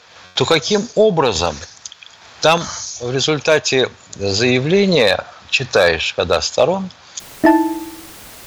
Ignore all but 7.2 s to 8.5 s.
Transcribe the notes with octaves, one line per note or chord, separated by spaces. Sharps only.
D#4 E4 A5